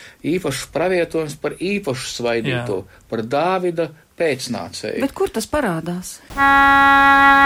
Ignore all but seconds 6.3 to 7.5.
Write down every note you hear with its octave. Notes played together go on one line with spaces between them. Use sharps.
C#4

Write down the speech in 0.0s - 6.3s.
īpašs pravietojums par īpašu svaidīto, Jā. par Dāvida pēcnācēju. Bet kur tas parādās?